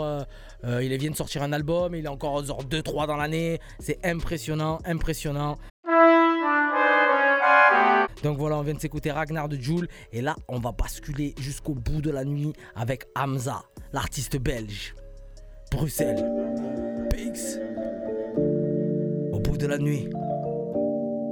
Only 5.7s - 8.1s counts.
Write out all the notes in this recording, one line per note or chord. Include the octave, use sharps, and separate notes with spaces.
E4
D4
D4 D#4 B4 C5 D5 G#5
C#4
D5 F5 F#5 G#5 B5 C6
A3 B3 F#4 G4